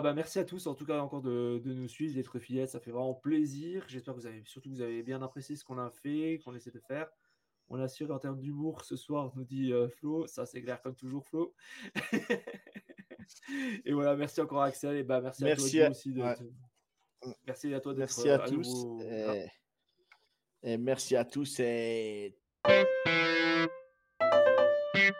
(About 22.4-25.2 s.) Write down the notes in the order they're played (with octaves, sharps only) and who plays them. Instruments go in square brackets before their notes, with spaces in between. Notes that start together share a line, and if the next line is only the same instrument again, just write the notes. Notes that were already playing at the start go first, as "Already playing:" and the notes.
[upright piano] D5
[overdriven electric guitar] G3 [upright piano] C5
[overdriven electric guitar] E3
[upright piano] E5
D5
C5
D5
[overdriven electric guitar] G3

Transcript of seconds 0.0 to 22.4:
bah merci à tous en tout cas encore de, nous suivre, d'être fidèles, ça fait vraiment plaisir. J'espère que vous avez surtout que vous avez bien apprécié ce qu'on a fait, qu'on essaie de faire. On assure en termes d'humour ce soir, nous dit euh, Flo, ça c'est clair comme toujours Flo. et voilà, merci encore Axel et bah merci, à toi aussi de, Merci à toi d'être Merci à, tous. Et merci à tous et